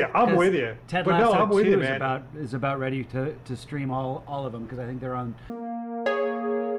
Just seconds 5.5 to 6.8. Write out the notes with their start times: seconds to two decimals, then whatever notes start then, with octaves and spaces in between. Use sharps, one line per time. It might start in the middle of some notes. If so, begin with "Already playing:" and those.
Already playing: A#3
6.06 G#4 C#5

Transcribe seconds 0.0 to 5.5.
I'm with you Ted but Lasso no i'm with 2 you is about is about ready to, to stream all, all of them because I think they're on